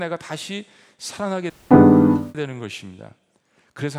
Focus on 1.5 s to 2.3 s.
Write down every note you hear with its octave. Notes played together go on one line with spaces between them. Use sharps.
G2 D#3 G#3 B3 D4